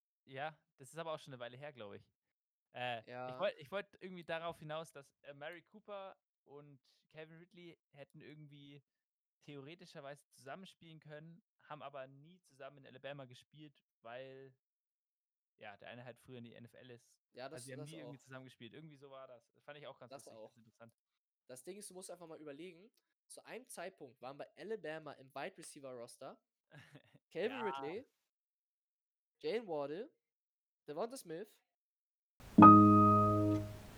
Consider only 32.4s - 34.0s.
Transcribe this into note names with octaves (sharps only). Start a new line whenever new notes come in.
G#2 D#6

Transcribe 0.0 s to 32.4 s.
ja, das ist aber auch schon eine Weile her, glaube ich. Äh, Ich Ja. wollte ich wollt irgendwie darauf hinaus, dass äh, Mary Cooper und Calvin Ridley hätten irgendwie theoretischerweise zusammenspielen können, haben aber nie zusammen in Alabama gespielt, weil ja, der eine halt früher in die NFL ist. Ja, das, also die haben das nie irgendwie auch. zusammen gespielt. Irgendwie so war das. Das fand ich auch ganz Das lustig, auch. ganz interessant. Das Ding ist, du musst einfach mal überlegen, zu einem Zeitpunkt waren bei Alabama im Wide Receiver Roster Calvin Ja. Ridley, Jane Wardle, Devonta Smith,